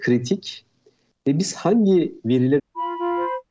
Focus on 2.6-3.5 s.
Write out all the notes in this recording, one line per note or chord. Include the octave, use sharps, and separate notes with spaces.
F4 B5
F4
C5